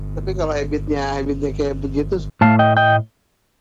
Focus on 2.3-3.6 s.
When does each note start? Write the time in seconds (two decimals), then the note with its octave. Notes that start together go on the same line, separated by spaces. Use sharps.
2.41 A2 A3 F5 A5
2.59 D#5 G5
2.77 D#5 G5